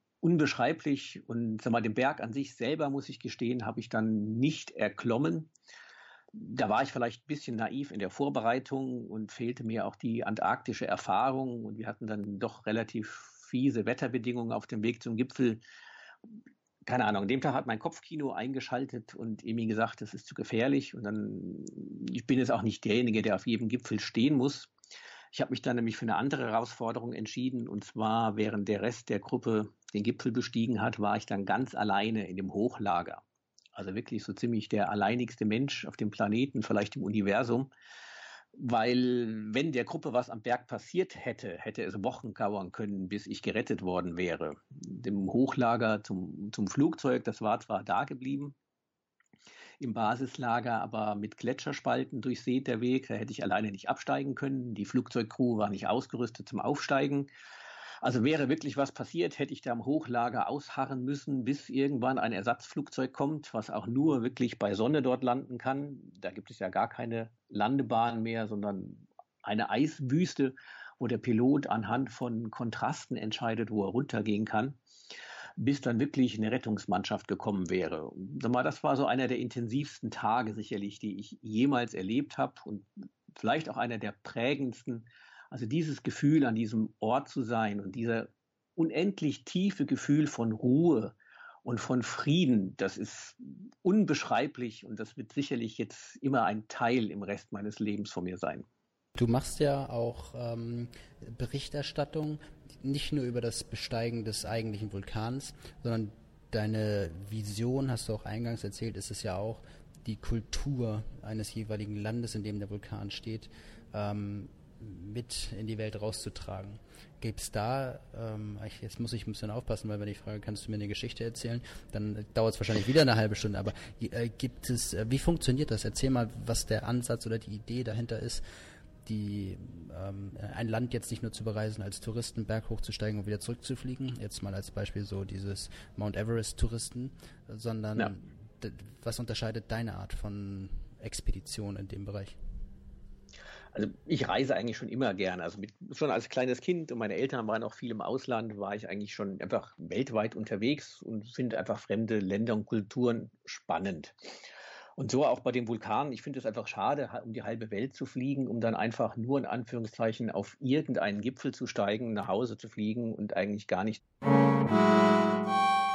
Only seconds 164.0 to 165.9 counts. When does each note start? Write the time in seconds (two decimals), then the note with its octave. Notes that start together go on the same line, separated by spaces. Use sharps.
164.23 C#3 G3 A3 A#3 C#4
164.68 A2 F#3 G#3 E4 F#4
165.46 G5 C#6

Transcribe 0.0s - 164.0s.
unbeschreiblich und sag mal, den Berg an sich selber, muss ich gestehen, habe ich dann nicht erklommen. Da war ich vielleicht ein bisschen naiv in der Vorbereitung und fehlte mir auch die antarktische Erfahrung und wir hatten dann doch relativ fiese Wetterbedingungen auf dem Weg zum Gipfel. Keine Ahnung, an dem Tag hat mein Kopfkino eingeschaltet und mir gesagt, das ist zu gefährlich und dann, ich bin jetzt auch nicht derjenige, der auf jedem Gipfel stehen muss. Ich habe mich dann nämlich für eine andere Herausforderung entschieden und zwar während der Rest der Gruppe den Gipfel bestiegen hat, war ich dann ganz alleine in dem Hochlager. Also wirklich so ziemlich der alleinigste Mensch auf dem Planeten, vielleicht im Universum. Weil wenn der Gruppe was am Berg passiert hätte, hätte es Wochen dauern können, bis ich gerettet worden wäre. Dem Hochlager zum, zum Flugzeug, das war zwar da geblieben, im Basislager, aber mit Gletscherspalten durchsät der Weg. Da hätte ich alleine nicht absteigen können. Die Flugzeugcrew war nicht ausgerüstet zum Aufsteigen. Also wäre wirklich was passiert, hätte ich da im Hochlager ausharren müssen, bis irgendwann ein Ersatzflugzeug kommt, was auch nur wirklich bei Sonne dort landen kann. Da gibt es ja gar keine Landebahn mehr, sondern eine Eiswüste, wo der Pilot anhand von Kontrasten entscheidet, wo er runtergehen kann, bis dann wirklich eine Rettungsmannschaft gekommen wäre. Das war so einer der intensivsten Tage sicherlich, die ich jemals erlebt habe und vielleicht auch einer der prägendsten also dieses Gefühl, an diesem Ort zu sein und dieser unendlich tiefe Gefühl von Ruhe und von Frieden, das ist unbeschreiblich und das wird sicherlich jetzt immer ein Teil im Rest meines Lebens von mir sein. Du machst ja auch ähm, Berichterstattung nicht nur über das Besteigen des eigentlichen Vulkans, sondern deine Vision, hast du auch eingangs erzählt, ist es ja auch die Kultur eines jeweiligen Landes, in dem der Vulkan steht, ähm, mit in die Welt rauszutragen. Gibt es da, ähm, jetzt muss ich ein bisschen aufpassen, weil wenn ich frage, kannst du mir eine Geschichte erzählen, dann dauert es wahrscheinlich wieder eine halbe Stunde, aber äh, gibt es, äh, wie funktioniert das? Erzähl mal, was der Ansatz oder die Idee dahinter ist, die, ähm, ein Land jetzt nicht nur zu bereisen, als Touristen Berg hochzusteigen und wieder zurückzufliegen, jetzt mal als Beispiel so dieses Mount Everest-Touristen, sondern ja. was unterscheidet deine Art von Expedition in dem Bereich? Also ich reise eigentlich schon immer gerne. Also mit, schon als kleines Kind und meine Eltern waren auch viel im Ausland, war ich eigentlich schon einfach weltweit unterwegs und finde einfach fremde Länder und Kulturen spannend. Und so auch bei den Vulkanen. Ich finde es einfach schade, um die halbe Welt zu fliegen, um dann einfach nur in Anführungszeichen auf irgendeinen Gipfel zu steigen, nach Hause zu fliegen und eigentlich gar nicht